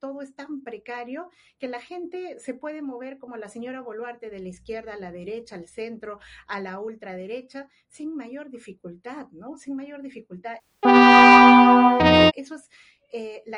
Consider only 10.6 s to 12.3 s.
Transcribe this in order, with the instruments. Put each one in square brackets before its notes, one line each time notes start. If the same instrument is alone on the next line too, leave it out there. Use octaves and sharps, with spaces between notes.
[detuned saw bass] B3 [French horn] G4
[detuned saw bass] F2 [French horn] D#4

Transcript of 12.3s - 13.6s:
Eso es eh, la